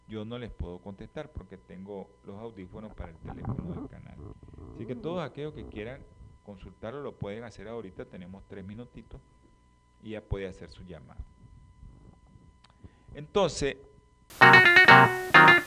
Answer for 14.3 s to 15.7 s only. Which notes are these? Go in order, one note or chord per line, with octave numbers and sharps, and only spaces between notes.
C3 F#3 A#3 F#4
F#4
F4
F#4
C3 F#3 A#3 F#4
D#3 F#3 C4 F4
F4